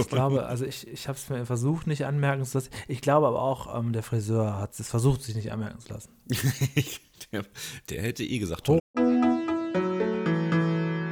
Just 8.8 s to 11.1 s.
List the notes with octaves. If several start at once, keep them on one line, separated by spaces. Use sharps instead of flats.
B3 E4
E4
E4
F#3
A3
E3
E3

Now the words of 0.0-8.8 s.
Ich glaube, also ich, ich habe es mir versucht, nicht anmerken zu lassen. Ich glaube aber auch, ähm, der Friseur hat es versucht, sich nicht anmerken zu lassen. der, der hätte eh gesagt, Shirt.